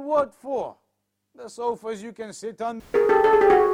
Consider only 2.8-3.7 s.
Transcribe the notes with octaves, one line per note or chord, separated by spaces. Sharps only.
G#4 A#4
G4 A4
A4
G#4
G4
F#4 G#4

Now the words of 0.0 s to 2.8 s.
What for? The sofas, you can sit on